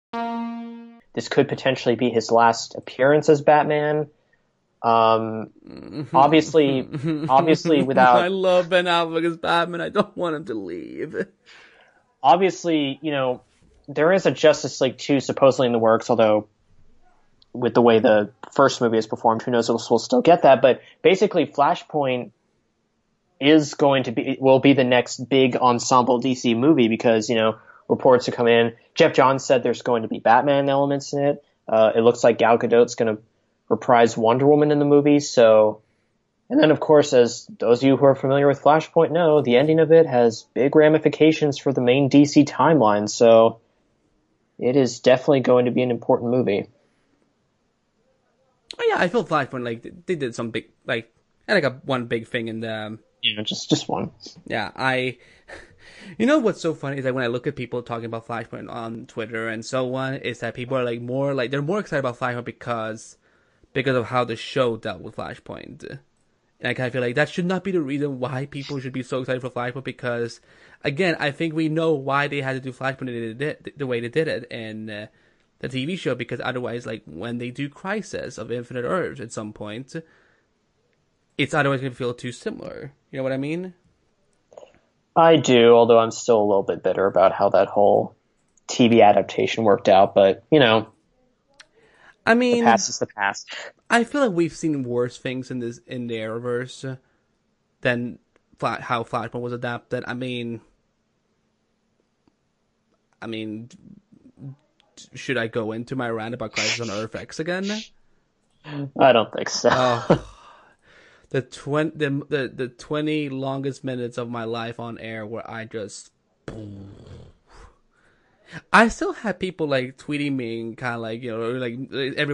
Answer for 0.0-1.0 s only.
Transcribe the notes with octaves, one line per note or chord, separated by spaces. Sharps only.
A#3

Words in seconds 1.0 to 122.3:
This could potentially be his last appearance as Batman. Um, obviously, obviously without I love Ben Affleck as Batman. I don't want him to leave. obviously, you know, there is a Justice League 2 supposedly in the works, although with the way the first movie is performed, who knows if we'll still get that. But basically, Flashpoint is going to be will be the next big ensemble DC movie because you know reports have come in. Geoff Johns said there's going to be Batman elements in it. Uh, it looks like Gal Gadot's going to reprise Wonder Woman in the movie. So, and then of course, as those of you who are familiar with Flashpoint know, the ending of it has big ramifications for the main DC timeline. So, it is definitely going to be an important movie. Oh yeah, I feel Flashpoint like they did some big like had like a one big thing in the um, You know, just just one. Yeah, I. You know what's so funny is that when I look at people talking about Flashpoint on Twitter and so on, is that people are like more like they're more excited about Flashpoint because because of how the show dealt with Flashpoint. And I kind of feel like that should not be the reason why people should be so excited for Flashpoint because, again, I think we know why they had to do Flashpoint the, the, the way they did it in uh, the TV show because otherwise, like when they do Crisis of Infinite Earths at some point, it's otherwise going to feel too similar. You know what I mean? I do, although I'm still a little bit bitter about how that whole TV adaptation worked out. But you know, I mean, The past is the past. I feel like we've seen worse things in this in the Arrowverse than Fla- how Flashpoint was adapted. I mean, I mean, should I go into my rant about Crisis on Earth X again? I don't think so. Oh, the twenty the, the the twenty longest minutes of my life on air where I just. I still have people like tweeting me and kind of like you know like every